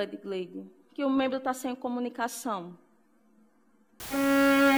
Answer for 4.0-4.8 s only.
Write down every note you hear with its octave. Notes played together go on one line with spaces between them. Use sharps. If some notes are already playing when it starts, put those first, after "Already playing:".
C#4